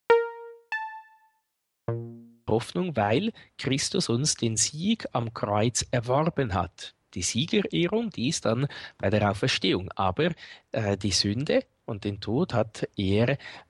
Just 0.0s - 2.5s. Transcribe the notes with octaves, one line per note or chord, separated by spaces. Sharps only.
A#4
A5
A#2